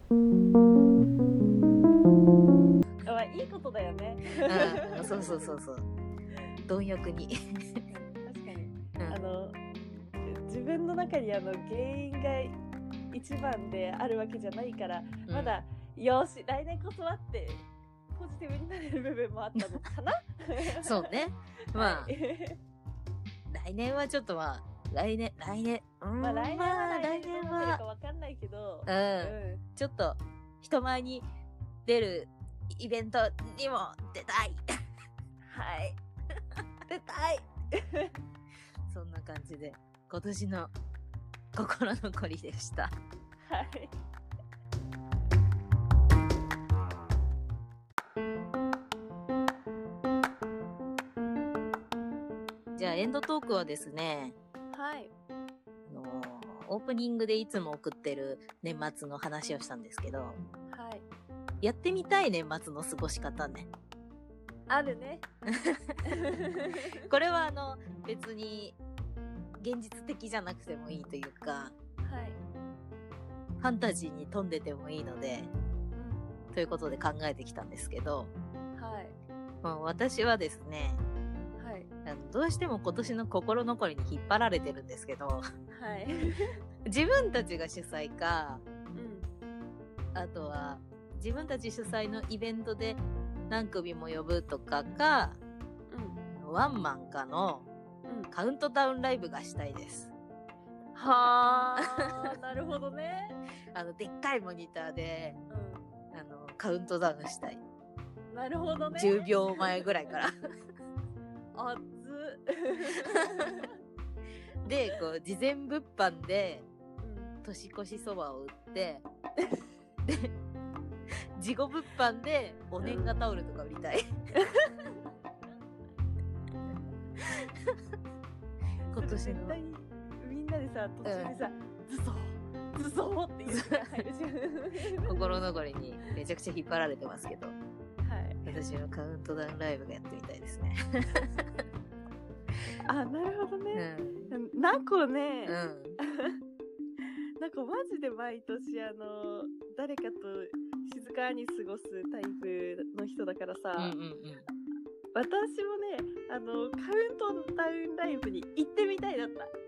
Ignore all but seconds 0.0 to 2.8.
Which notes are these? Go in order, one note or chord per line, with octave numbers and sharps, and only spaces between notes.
A#3
F#3
A#3
C#4
B2
B3
G#3
D#4
E4
F3
F3
C#4